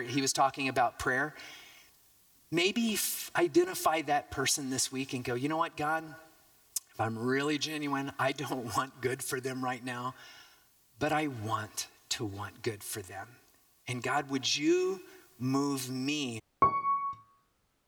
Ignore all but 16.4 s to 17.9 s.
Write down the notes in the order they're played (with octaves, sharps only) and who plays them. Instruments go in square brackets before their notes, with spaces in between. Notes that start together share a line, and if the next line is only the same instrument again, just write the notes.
[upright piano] C#6